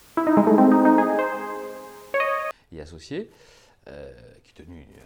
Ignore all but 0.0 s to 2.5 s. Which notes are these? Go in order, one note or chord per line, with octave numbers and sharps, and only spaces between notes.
E4
D#4
G#3
A3
C4
D#4
D#4
G#4
C5
C#5
D#5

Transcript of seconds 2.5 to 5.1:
et Associés, euh, qui est tenu